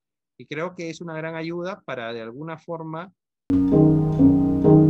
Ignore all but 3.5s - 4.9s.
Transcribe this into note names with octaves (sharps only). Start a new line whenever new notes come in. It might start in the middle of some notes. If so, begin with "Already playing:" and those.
Already playing: F#2
D#3 G#3
F#2
D#3 G#3